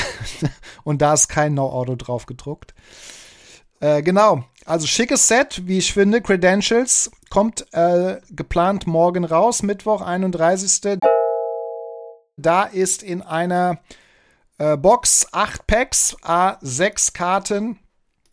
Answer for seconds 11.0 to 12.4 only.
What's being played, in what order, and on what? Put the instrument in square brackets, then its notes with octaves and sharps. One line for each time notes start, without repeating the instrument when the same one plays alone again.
[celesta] A#4 C5 E5 G#5